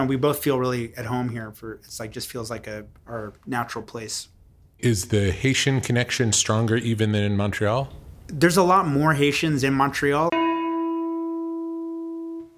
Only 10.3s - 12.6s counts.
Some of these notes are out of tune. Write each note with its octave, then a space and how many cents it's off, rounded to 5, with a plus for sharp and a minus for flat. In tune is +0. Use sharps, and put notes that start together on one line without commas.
E4 +5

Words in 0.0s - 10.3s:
We both feel really at home here. For it's like just feels like a our natural place. Is the Haitian connection stronger even than in Montreal? There's a lot more Haitians in Montreal.